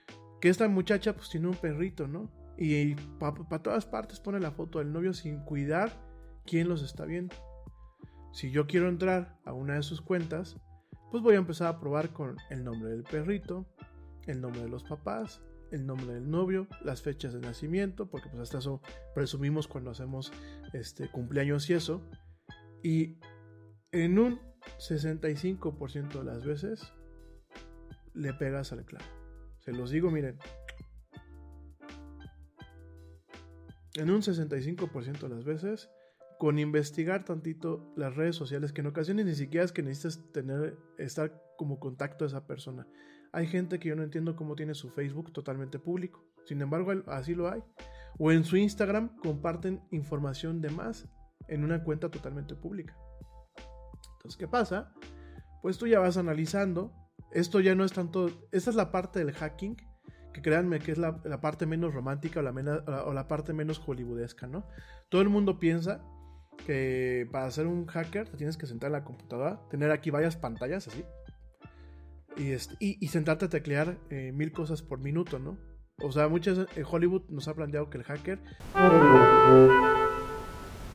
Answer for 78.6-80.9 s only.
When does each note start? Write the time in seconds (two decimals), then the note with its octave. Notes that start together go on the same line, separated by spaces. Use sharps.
78.75 F#3 G4
78.87 E3 A4
78.96 D3
79.02 B4
79.06 C3
79.15 B2 A4
79.42 C3
79.68 B4
79.81 A4
79.95 A4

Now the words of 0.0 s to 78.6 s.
que esta muchacha pues tiene un perrito, ¿no? Y para todas partes pone la foto del novio sin cuidar quién los está viendo. Si yo quiero entrar a una de sus cuentas, pues voy a empezar a probar con el nombre del perrito, el nombre de los papás, el nombre del novio, las fechas de nacimiento, porque pues hasta eso presumimos cuando hacemos este cumpleaños y eso. Y en un 65% de las veces le pegas al clavo. Se los digo, miren. En un 65% de las veces, con investigar tantito las redes sociales, que en ocasiones ni siquiera es que necesitas tener, estar como contacto a esa persona. Hay gente que yo no entiendo cómo tiene su Facebook totalmente público. Sin embargo, así lo hay. O en su Instagram comparten información de más en una cuenta totalmente pública. Entonces, ¿qué pasa? Pues tú ya vas analizando esto ya no es tanto. Esta es la parte del hacking. Que créanme que es la, parte menos romántica o la, o la parte menos hollywoodesca, ¿no? Todo el mundo piensa que para ser un hacker te tienes que sentar en la computadora, tener aquí varias pantallas así. Y, este, y, sentarte a teclear eh, mil cosas por minuto, ¿no? O sea, muchas en Hollywood nos ha planteado que el hacker